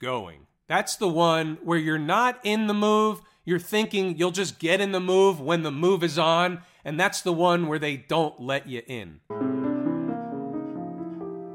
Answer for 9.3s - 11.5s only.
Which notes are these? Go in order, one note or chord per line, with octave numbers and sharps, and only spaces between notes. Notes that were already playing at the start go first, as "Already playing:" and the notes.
Already playing: A2 G#3
C3
D4
E3
A#3
C#3
D#4
F3
E4
G4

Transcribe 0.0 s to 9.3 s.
going. That's the one where you're not in the move. You're thinking you'll just get in the move when the move is on. And that's the one where they don't let you in.